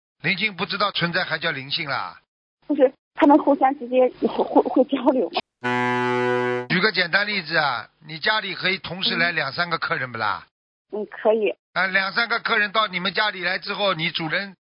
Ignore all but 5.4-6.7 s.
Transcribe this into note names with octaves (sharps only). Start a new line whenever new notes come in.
B2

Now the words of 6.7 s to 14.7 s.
举个简单例子啊，你家里可以同时来两三个客人不啦？嗯，可以。啊，两三个客人到你们家里来之后，你主人